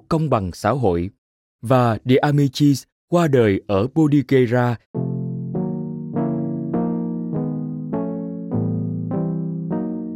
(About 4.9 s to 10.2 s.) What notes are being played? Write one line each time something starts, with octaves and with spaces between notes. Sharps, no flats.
C3 F3 A3
D#3 F#3 A#3
D3 F3 A#3 C#4 E4
F3 A#3 D#4
D#3 G#3 B3
F3 A3 C#4
A2 E3 G3 B3
E3 G3 C4
F#3 A#3 D#4